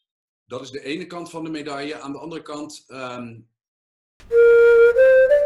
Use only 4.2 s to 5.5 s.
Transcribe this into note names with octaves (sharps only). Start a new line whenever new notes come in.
A#4
C5
D5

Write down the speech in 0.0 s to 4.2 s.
dat is de ene kant van de medaille. Aan de andere kant um,